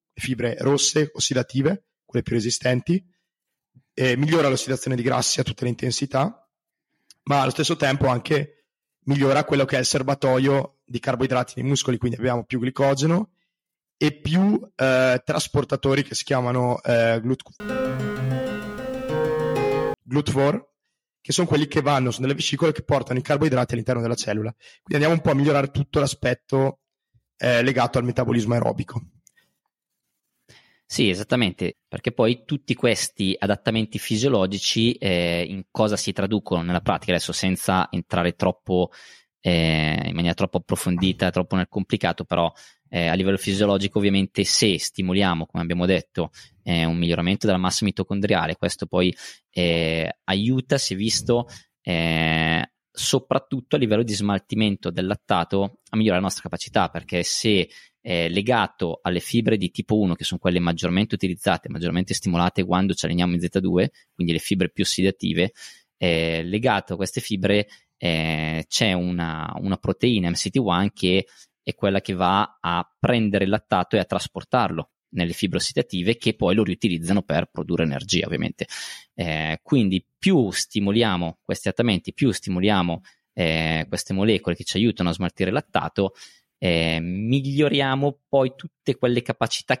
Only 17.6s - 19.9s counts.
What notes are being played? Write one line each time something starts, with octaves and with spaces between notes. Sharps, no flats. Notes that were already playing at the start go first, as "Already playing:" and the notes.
Already playing: G#3
C4
C3
G#3
C3
C4
G#3
G#3
C4
C4
D#3
D#3
C4
C4 G#4
D#3